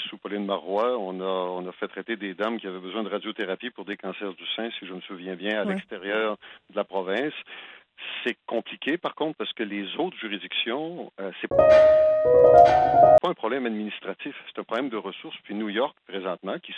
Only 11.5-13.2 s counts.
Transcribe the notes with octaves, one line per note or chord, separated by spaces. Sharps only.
C#5
D#5
B4
C#5
D#5
F5
F#5
F#5
F5
D#5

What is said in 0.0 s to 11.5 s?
sous Pauline Marois, on a, on a fait traiter des dames qui avaient besoin de radiothérapie pour des cancers du sein, si je me souviens bien, à l'extérieur de la province. C'est compliqué, par contre, parce que les autres juridictions, euh, c'est